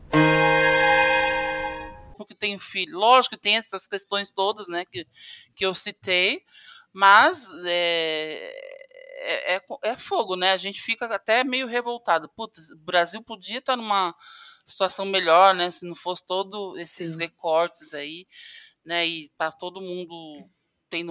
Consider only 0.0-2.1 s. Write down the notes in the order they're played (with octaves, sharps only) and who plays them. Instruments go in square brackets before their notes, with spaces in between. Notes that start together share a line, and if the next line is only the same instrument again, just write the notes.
[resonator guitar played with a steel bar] D#3 [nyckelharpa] C5 [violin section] G#5 A#5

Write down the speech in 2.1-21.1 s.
porque tenho filho. Lógico que tem essas questões todas, né, que, que eu citei, mas é, é, é, é fogo, né? A gente fica até meio revoltado. Putz, o Brasil podia estar numa situação melhor, né? Se não fosse todos esses Sim. recortes aí, né? E tá todo mundo tendo